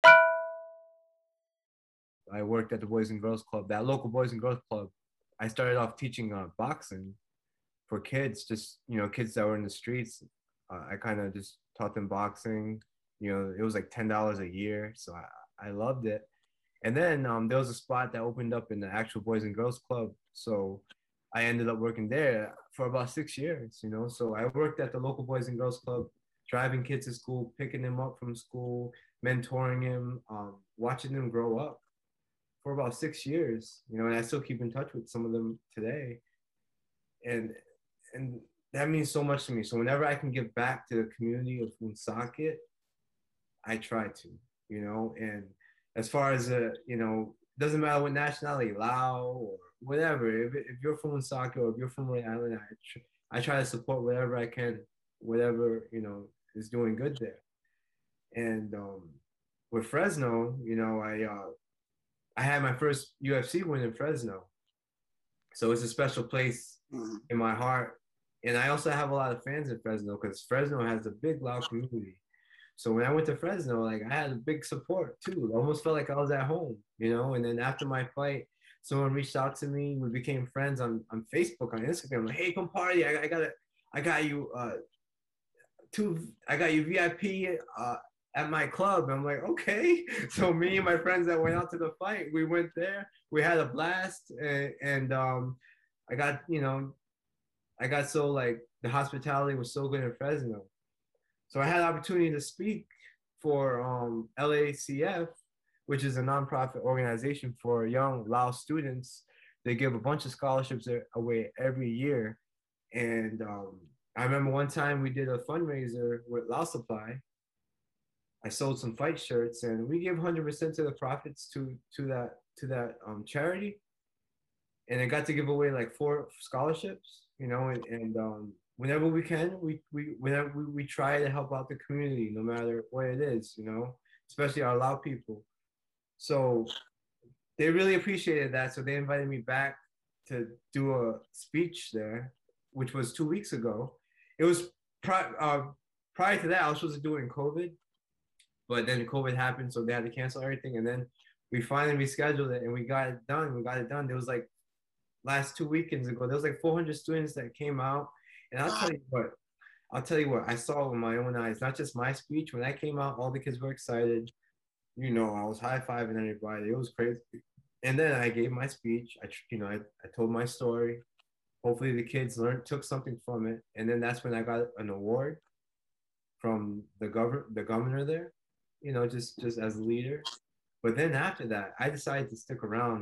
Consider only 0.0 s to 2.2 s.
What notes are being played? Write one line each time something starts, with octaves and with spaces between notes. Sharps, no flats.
E5 B5 F6 F#6 D7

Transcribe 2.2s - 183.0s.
I worked at the Boys and Girls Club, that local Boys and Girls Club. I started off teaching uh, boxing for kids, just you know, kids that were in the streets. Uh, I kind of just taught them boxing. You know, it was like ten dollars a year, so I, I loved it. And then um, there was a spot that opened up in the actual Boys and Girls Club, so I ended up working there for about six years. You know, so I worked at the local Boys and Girls Club, driving kids to school, picking them up from school, mentoring them, um, watching them grow up for about six years. You know, and I still keep in touch with some of them today. And and that means so much to me. So whenever I can give back to the community of Woonsocket, I try to, you know. And as far as a, you know, doesn't matter what nationality, Lao or whatever. If, if you're from Woonsocket or if you're from Rhode Island, I, tr- I try to support whatever I can, whatever you know is doing good there. And um, with Fresno, you know, I uh, I had my first UFC win in Fresno, so it's a special place mm-hmm. in my heart and I also have a lot of fans in Fresno because Fresno has a big Lao community. So when I went to Fresno, like I had a big support too. I almost felt like I was at home, you know. And then after my fight, someone reached out to me. We became friends on, on Facebook, on Instagram. Like, hey, come party! I, I got it. I got you uh, two. I got you VIP uh, at my club. I'm like, okay. So me and my friends that went out to the fight, we went there. We had a blast, and, and um, I got you know I got so like the hospitality was so good in Fresno. So I had the opportunity to speak for um, LACF, which is a nonprofit organization for young Lao students. They give a bunch of scholarships away every year. And um, I remember one time we did a fundraiser with Lao Supply. I sold some fight shirts and we gave 100% of the profits to, to that, to that um, charity and I got to give away like four scholarships, you know, and, and um, whenever we can, we, we whenever we, we try to help out the community, no matter what it is, you know, especially our Lao people. So they really appreciated that. So they invited me back to do a speech there, which was two weeks ago. It was pri- uh, prior to that, I was supposed to do it in COVID, but then COVID happened, so they had to cancel everything. And then we finally rescheduled it and we got it done. We got it done. There was like last two weekends ago. There was like 400 students that came out, and I'll tell you what. I'll tell you what I saw with my own eyes. Not just my speech. When I came out, all the kids were excited. you know, I was high fiving everybody. It was crazy. And then I gave my speech. I, you know, I, I told my story. Hopefully the kids learned, took something from it. And then that's when I got an award from the governor, the governor there, you know, just, just as a leader. But then after that, I decided to stick around.